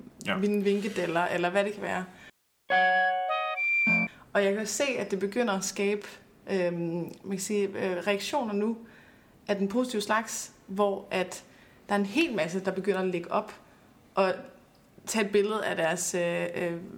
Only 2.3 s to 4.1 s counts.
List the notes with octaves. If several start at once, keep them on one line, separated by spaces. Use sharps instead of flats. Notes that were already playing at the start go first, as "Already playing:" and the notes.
C#5 F#5 G#6
D#5
D7
F3 A3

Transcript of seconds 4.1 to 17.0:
Og jeg kan se, at det begynder at skabe øh, man kan sige, øh, reaktioner nu af den positive slags, hvor at der er en hel masse, der begynder at lægge op og tage et billede af deres øh, øh,